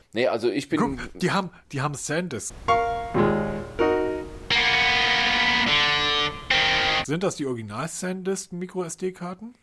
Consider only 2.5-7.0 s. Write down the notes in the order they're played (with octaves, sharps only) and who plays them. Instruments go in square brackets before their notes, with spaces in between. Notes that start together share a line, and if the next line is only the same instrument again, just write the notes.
[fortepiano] A#4 F5 C#6
D#2 A#2 G#3
D#4 F#4 A#4
[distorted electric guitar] A#3 B3
D3
D#3 C4